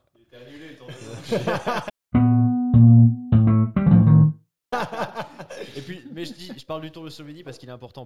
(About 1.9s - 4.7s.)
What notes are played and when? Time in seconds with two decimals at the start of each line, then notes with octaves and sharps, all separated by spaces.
2.14 A#2 B3
2.73 A#2
3.32 A2
3.47 A3
3.76 G3
3.86 E3
3.91 A2 F3
4.06 D#3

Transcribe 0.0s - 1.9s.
Il était annulé le tour